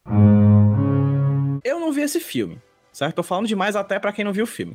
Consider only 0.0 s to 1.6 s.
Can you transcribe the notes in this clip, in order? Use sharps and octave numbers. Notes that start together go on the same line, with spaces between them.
G#2
C#3